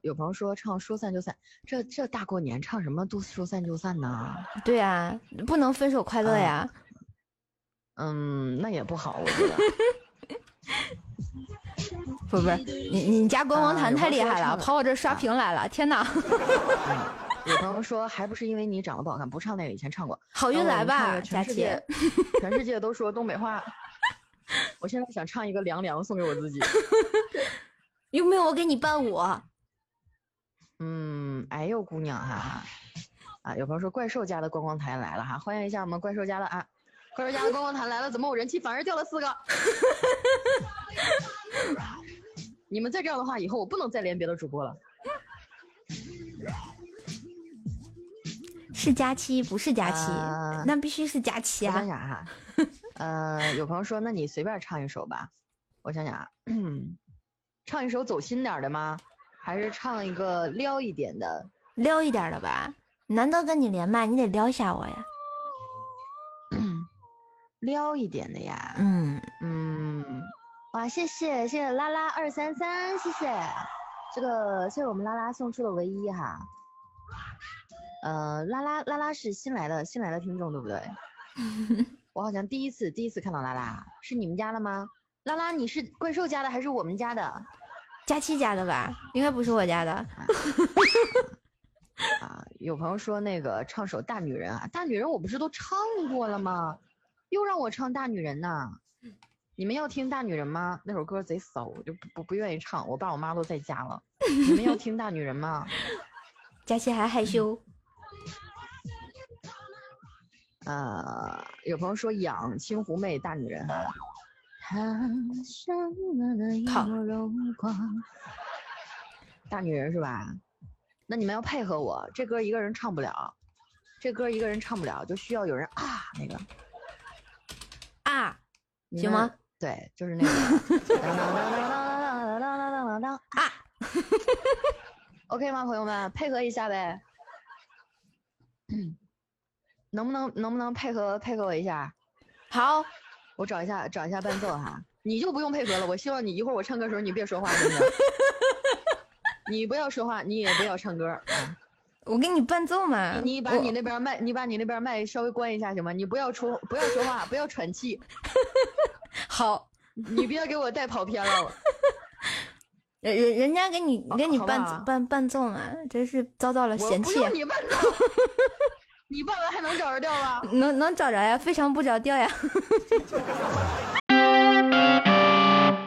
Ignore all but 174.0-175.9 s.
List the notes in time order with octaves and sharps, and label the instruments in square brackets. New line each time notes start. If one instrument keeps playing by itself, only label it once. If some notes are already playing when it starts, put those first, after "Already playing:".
[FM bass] C4 [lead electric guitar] G4
[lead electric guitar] C#4 F5
[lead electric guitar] C#3 D5 [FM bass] G3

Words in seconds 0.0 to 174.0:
有朋友说唱说散就散，这这大过年唱什么都说散就散呢？对呀，不能分手快乐呀。嗯，那也不好，我觉得。不不是，你你家观光团太厉害了，跑我这刷屏来了，天哪！有朋友说还不是因为你长得不好看，不唱那个，以前唱过。好运来吧，全世界，全世界都说东北话。我现在想唱一个凉凉送给我自己，有没有我给你伴舞？嗯，哎呦姑娘哈，啊，有朋友说怪兽家的观光台来了哈，欢迎一下我们怪兽家的啊，怪兽家的观光台来了，怎么我人气反而掉了四个？你们再这样的话，以后我不能再连别的主播了。是假期，不是假期，那必须是假期啊！想想哈。呃， 有朋友说，那你随便唱一首吧。我想想啊，唱一首走心点的吗？还是唱一个撩一点的？撩一点的吧。难得跟你连麦，你得撩一下我呀。撩一点的呀。嗯嗯。哇，谢谢谢谢拉拉二三三，谢谢这个谢谢我们拉拉送出的唯一哈。呃，拉拉拉拉是新来的新来的听众对不对？我好像第一次第一次看到拉拉，是你们家的吗？拉拉，你是怪兽家的还是我们家的？佳期家的吧？应该不是我家的。啊，有朋友说那个唱首大女人啊，大女人我不是都唱过了吗？又让我唱大女人呢？你们要听大女人吗？那首歌贼骚，我就不不不愿意唱。我爸我妈都在家了，你们要听大女人吗？佳期还害羞。呃，有朋友说养青湖妹大女人，好，大女人是吧？那你们要配合我，这歌一个人唱不了，这歌一个人唱不了，就需要有人啊那个啊，行吗？对，就是那个啊，OK 吗，朋友们，配合一下呗。能不能能不能配合配合我一下？好，我找一下找一下伴奏哈，你就不用配合了。我希望你一会儿我唱歌的时候你别说话，行不行？你不要说话，你也不要唱歌啊。我给你伴奏嘛。你把你那边麦，你把你那边麦稍微关一下行吗？你不要出不要说话，不要喘气。好，你别给我带跑偏了。人人人家给你给你伴伴伴奏嘛，真是遭到了嫌弃。你伴奏。你爸爸还能找着调吗？能能找着呀，非常不着调呀。